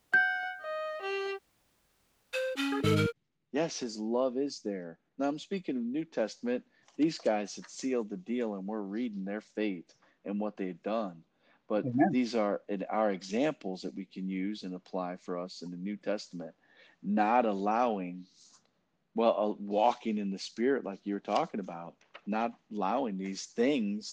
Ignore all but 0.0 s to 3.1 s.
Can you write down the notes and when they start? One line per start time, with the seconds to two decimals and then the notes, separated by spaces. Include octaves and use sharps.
0.14 F#5 G6
0.61 D#5
1.02 G4
2.33 C5
2.57 C#4
2.72 G#4
2.84 G#2 D#3 A4
2.97 A#4